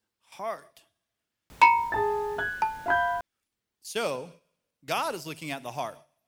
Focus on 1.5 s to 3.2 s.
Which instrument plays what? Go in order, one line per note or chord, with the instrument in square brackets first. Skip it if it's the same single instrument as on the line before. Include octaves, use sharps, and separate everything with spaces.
[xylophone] A#5 B5 C#7
[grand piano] G#4 A5 A6
F#6 G#6
[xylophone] A5
[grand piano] F5 B5 G6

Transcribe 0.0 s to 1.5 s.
Heart.